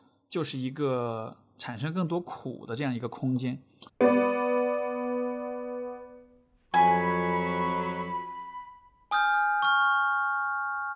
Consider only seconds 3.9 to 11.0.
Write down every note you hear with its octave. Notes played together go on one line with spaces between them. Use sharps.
B3 D5
F2 F#3 G#5 B5 C#6
G#5 D#6 F6 G6
C#6 F6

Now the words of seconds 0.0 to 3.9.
就是一个产生更多苦的这样一个空间。